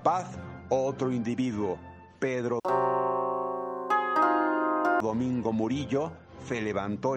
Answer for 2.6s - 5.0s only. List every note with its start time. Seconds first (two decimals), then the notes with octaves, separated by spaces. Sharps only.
2.65 C3 F#3
3.90 G#4
4.16 D#4
4.22 F4
4.85 F4